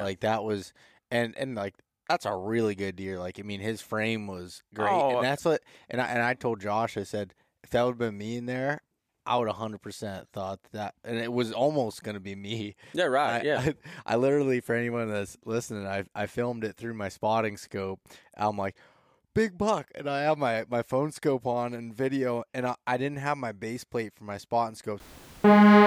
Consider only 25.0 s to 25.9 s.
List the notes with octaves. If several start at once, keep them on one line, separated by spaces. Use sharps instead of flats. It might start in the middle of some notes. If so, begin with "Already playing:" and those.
G#3